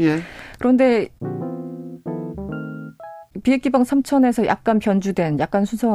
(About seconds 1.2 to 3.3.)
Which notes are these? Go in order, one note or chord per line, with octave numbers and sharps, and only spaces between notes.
A#2 D3 F3 C4 F#4 G4
E3 B3 C4 F4
D#3 F3 B3 E4 A4
D2 G3
D#3 A3 C4 F6
E5 G#5